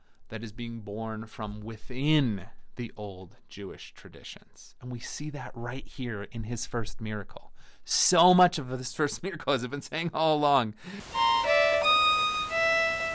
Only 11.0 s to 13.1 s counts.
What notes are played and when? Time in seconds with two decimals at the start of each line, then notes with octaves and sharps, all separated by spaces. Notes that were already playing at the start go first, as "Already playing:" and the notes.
11.13 A#5 C6
11.46 D5 E5
11.83 D#6
12.52 E5